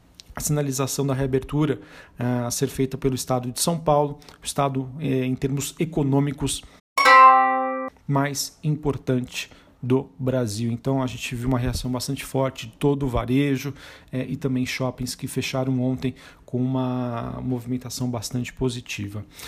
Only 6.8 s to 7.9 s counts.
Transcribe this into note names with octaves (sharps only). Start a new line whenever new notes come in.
C#6
C4 G4 C6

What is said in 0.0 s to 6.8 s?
a sinalização da reabertura uh, a ser feita pelo Estado de São Paulo, o Estado, eh, em termos econômicos,